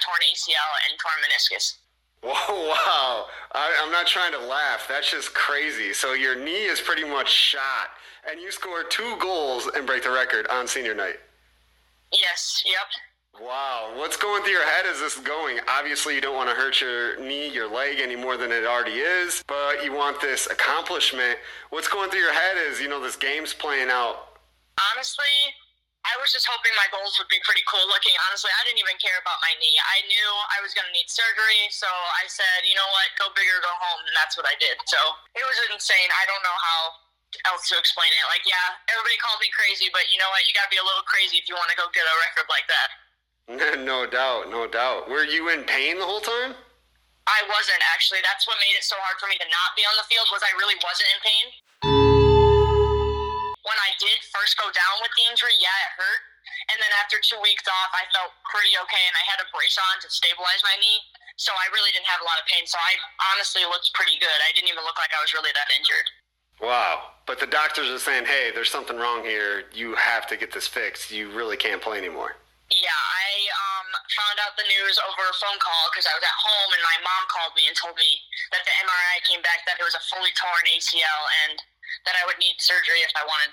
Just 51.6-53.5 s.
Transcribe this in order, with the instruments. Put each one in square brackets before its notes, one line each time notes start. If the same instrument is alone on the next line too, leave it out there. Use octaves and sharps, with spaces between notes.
[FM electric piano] D2 A2 C#3 [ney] G#4 [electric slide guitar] A5 [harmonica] B5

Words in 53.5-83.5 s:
When I did first go down with the injury, yeah, it hurt. And then after two weeks off, I felt pretty okay, and I had a brace on to stabilize my knee. So I really didn't have a lot of pain. So I honestly looked pretty good. I didn't even look like I was really that injured. Wow. But the doctors are saying, hey, there's something wrong here. You have to get this fixed. You really can't play anymore. Yeah, I um, found out the news over a phone call because I was at home and my mom called me and told me that the MRI came back that it was a fully torn ACL and that I would need surgery if I wanted